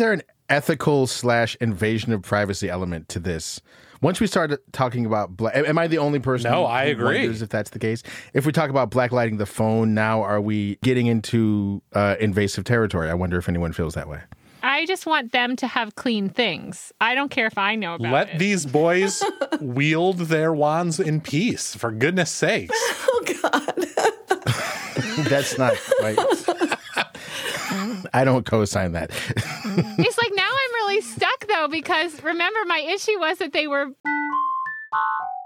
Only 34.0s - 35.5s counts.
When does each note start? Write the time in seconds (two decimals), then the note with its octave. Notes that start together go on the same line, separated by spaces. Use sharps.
34.05 D4 A5 F#6 B6
34.30 C6 C#6
34.66 A6
34.92 A5 C6 C#6 D#6 E6 F#6
35.20 F#5 G5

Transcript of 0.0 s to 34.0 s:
there an ethical slash invasion of privacy element to this? Once we start talking about black, am I the only person? No, who I agree. wonders If that's the case, if we talk about blacklighting the phone, now are we getting into uh, invasive territory? I wonder if anyone feels that way. I just want them to have clean things. I don't care if I know about Let it. these boys wield their wands in peace, for goodness sakes. Oh, God. That's not right. I don't co-sign that. It's like now I'm really stuck though because remember my issue was that they were